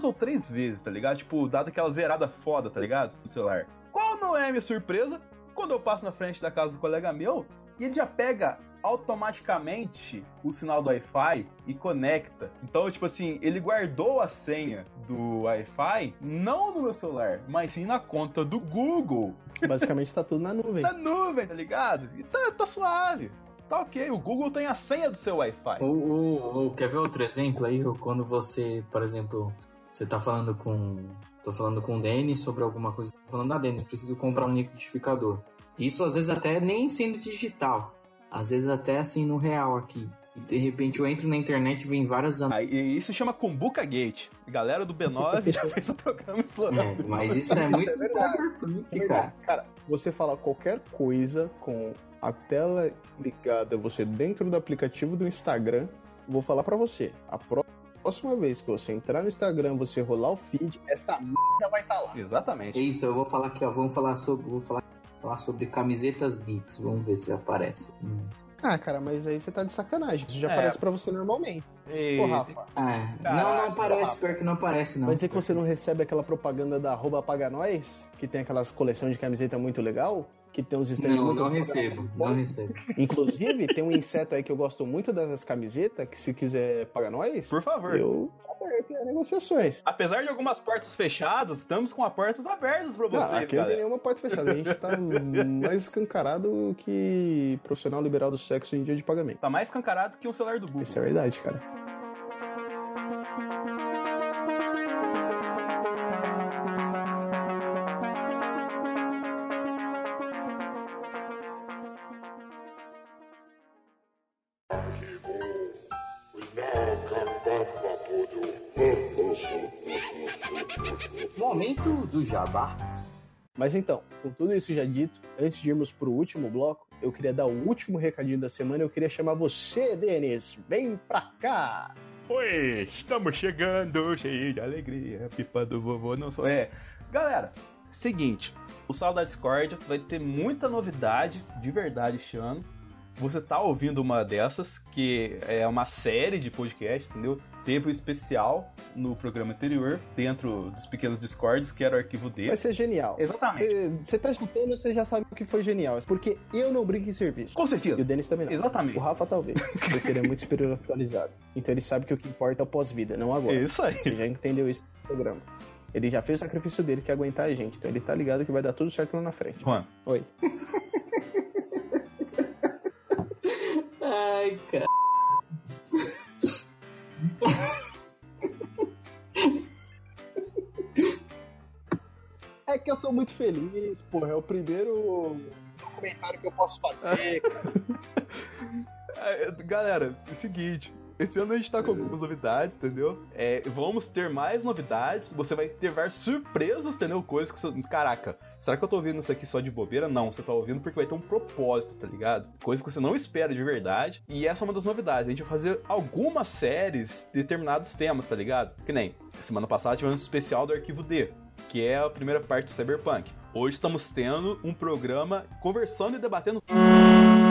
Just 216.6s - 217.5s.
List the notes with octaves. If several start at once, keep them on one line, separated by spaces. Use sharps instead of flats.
F#3 A3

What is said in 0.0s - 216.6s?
ou três vezes, tá ligado? Tipo, dado aquela zerada foda, tá ligado? No celular. Qual não é a minha surpresa? Quando eu passo na frente da casa do colega meu, e ele já pega automaticamente o sinal do Wi-Fi e conecta. Então, tipo assim, ele guardou a senha do Wi-Fi não no meu celular, mas sim na conta do Google. Basicamente tá tudo na nuvem. na nuvem, tá ligado? E tá, tá suave. Tá ok, o Google tem a senha do seu Wi-Fi. Ou, ou, ou, quer ver outro exemplo aí? Quando você, por exemplo, você tá falando com. Tô falando com o Denis sobre alguma coisa. Tô falando, ah, Denis, preciso comprar um liquidificador. Isso às vezes até nem sendo digital. Às vezes até assim no real aqui. E de repente eu entro na internet e vem vários Ah, e isso chama Kumbuka Gate. A galera do B9 já fez o programa explorando. É, mas isso é muito É verdade. Cara, você fala qualquer coisa com a tela ligada, você dentro do aplicativo do Instagram, vou falar pra você. A próxima vez que você entrar no Instagram, você rolar o feed, essa merda vai estar lá. Exatamente. É isso, eu vou falar aqui, ó. Vamos falar sobre. Vou falar, falar sobre camisetas geeks. Vamos ver se aparece. Hum. Ah, cara, mas aí você tá de sacanagem. Isso já É. aparece pra você normalmente. E- Ô, Rafa, Ah, é. Não, não aparece, pior que não aparece, não. vai dizer que você não recebe aquela propaganda da arroba Paga Nós, que tem aquelas coleções de camiseta muito legal, que tem uns stands Não, não recebo, não recebo. Inclusive, tem um inseto aí que eu gosto muito dessas camisetas, que se quiser pagar nós, Por favor. eu aberto a negociações. Apesar de algumas portas fechadas, estamos com as portas abertas pra Não, vocês, aqui não tem nenhuma porta fechada. A gente tá mais escancarado que profissional liberal do sexo em dia de pagamento. Tá mais escancarado que um celular do Google. Isso é verdade, cara. Do jabá. Mas então, com tudo isso já dito, antes de irmos pro último bloco, eu queria dar o último recadinho da semana. Eu queria chamar você, Denis. Vem pra cá! Oi, estamos chegando, cheio de alegria. Pipa do vovô não sou. É, galera, seguinte: o Sala da Discord vai ter muita novidade de verdade este ano. Você tá ouvindo uma dessas, que é uma série de podcasts, entendeu? Um especial no programa anterior, dentro dos pequenos Discords, que era o arquivo dele. Vai ser genial. Exatamente. Você tá escutando, você já sabe o que foi genial. Porque eu não brinco em serviço. Com E o certeza. Denis também não. Exatamente. O Rafa talvez, porque ele é muito espiritualizado. Então ele sabe que o que importa é o pós-vida, não agora. É isso aí. Ele já entendeu isso no programa. Ele já fez o sacrifício dele, que é aguentar a gente. Então ele tá ligado que vai dar tudo certo lá na frente. Juan, Oi. Ai, cara. É que eu tô muito feliz, porra. É o primeiro comentário que eu posso fazer. É, Galera, é o seguinte. Esse ano a gente tá com algumas novidades, entendeu? É, vamos ter mais novidades. Você vai ter várias surpresas, entendeu? Coisas que você. Caraca, será que eu tô ouvindo isso aqui só de bobeira? Não, você tá ouvindo porque vai ter um propósito, tá ligado? Coisa que você não espera de verdade. E essa é uma das novidades. A gente vai fazer algumas séries de determinados temas, tá ligado? Que nem semana passada tivemos um especial do Arquivo D, que é a primeira parte do Cyberpunk. Hoje estamos tendo um programa conversando e debatendo